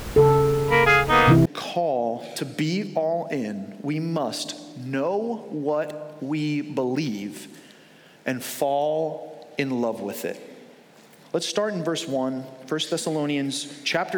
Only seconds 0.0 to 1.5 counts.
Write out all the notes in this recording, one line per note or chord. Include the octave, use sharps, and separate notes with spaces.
C#3 A4
A#3 A#4 B5
G#4 F5
A#3 B3 D#4
C3 E3 E4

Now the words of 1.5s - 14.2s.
call to be all in, we must know what we believe and fall in love with it. Let's start in verse 1, 1 Thessalonians chapter